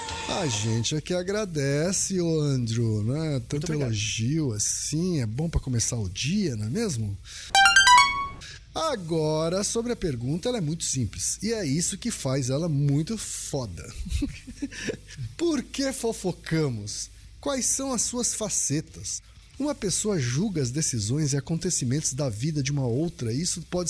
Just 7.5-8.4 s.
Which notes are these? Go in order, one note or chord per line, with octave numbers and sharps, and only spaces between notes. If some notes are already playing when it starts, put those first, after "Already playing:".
G5
F6
G6
B5
C#6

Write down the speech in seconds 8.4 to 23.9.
Agora, sobre a pergunta, ela é muito simples. E é isso que faz ela muito foda. Por que fofocamos? Quais são as suas facetas? Uma pessoa julga as decisões e acontecimentos da vida de uma outra e isso pode